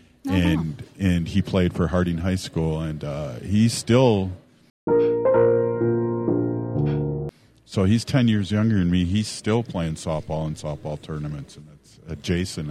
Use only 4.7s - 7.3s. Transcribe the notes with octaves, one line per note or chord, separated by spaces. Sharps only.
A#1 A#4
C5
A#2 A#4
A#2
A#1
D2